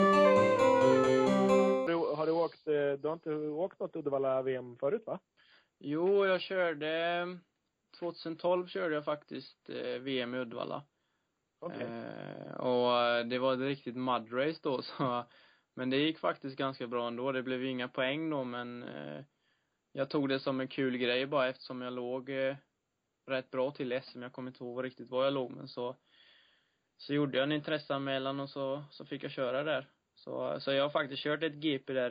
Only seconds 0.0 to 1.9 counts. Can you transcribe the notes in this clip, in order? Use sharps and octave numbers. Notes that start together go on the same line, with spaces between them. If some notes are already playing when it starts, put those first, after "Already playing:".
Already playing: G3 D5
D4
C5
A2
C4 B4
C3
A4
C3
G3 G4
C4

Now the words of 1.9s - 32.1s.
du, har du åkt, eh, du har inte åkt något Uddevalla-VM förut va? Jo, jag körde 2012 körde jag faktiskt eh, VM i Uddevalla. Okej. Eh, och eh, det var ett riktigt mudrace då så men det gick faktiskt ganska bra ändå. Det blev ju inga poäng då men eh, jag tog det som en kul grej bara eftersom jag låg eh, rätt bra till SM. Jag kommer inte ihåg riktigt var jag låg men så så gjorde jag en intresseanmälan och så, så fick jag köra där. Så, så jag har faktiskt kört ett GP där